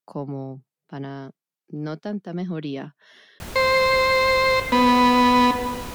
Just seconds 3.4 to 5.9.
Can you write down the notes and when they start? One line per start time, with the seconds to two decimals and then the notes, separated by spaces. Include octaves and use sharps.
3.56 C5
4.72 B3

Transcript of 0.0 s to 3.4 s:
como para no tanta mejoría,